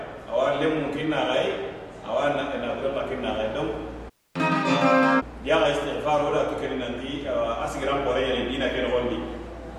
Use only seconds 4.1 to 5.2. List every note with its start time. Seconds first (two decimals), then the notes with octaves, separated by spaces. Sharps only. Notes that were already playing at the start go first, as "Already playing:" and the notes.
4.35 F2 D#4
4.52 G3
4.65 C#3 F3 D5
4.81 C4
5.03 A#3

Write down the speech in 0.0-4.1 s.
awa lemu kinna gai awa na gurna kinna gai donc